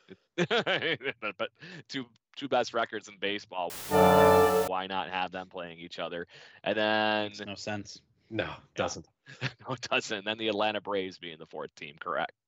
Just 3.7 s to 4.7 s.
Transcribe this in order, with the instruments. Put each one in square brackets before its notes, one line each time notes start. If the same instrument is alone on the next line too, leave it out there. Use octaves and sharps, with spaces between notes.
[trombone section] F#2 D3 [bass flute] A4 [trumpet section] D5 F5 A5